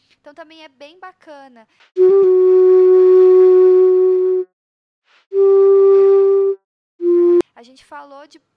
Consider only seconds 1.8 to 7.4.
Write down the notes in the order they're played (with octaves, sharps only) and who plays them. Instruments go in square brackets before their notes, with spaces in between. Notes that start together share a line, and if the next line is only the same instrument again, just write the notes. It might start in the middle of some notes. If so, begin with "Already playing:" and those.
[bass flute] F#4
G4
F#4
G4
F4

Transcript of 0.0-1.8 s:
Então também é bem bacana.